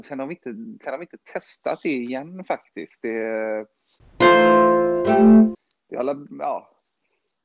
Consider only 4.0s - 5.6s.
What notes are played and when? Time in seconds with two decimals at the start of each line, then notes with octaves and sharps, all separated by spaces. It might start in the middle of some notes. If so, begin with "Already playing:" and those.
4.20 E3 A3 D#4 F4 C5
5.05 G3 A3 G4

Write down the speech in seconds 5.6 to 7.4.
det alla, ja.